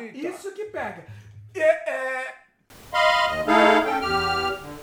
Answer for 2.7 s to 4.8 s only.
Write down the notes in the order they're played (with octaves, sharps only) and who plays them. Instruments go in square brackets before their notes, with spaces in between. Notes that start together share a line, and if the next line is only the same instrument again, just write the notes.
[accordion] D#5 F5 B5 C6
D#2 D#5
A3 D#4 E4 G#4 A4 F5
C#4 A4 G5
E2 G4 F6
D3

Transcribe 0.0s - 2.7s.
Isso que pega. É, é,